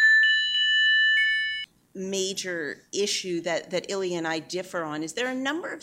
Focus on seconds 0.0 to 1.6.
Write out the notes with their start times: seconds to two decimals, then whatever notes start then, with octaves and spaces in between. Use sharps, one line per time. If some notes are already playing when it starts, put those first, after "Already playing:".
Already playing: A6
0.23 F#7
0.55 F#7
0.86 F#7
1.17 C#7